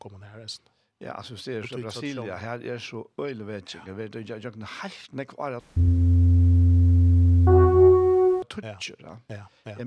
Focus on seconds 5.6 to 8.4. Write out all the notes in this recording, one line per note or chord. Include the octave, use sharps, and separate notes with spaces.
F2
F#4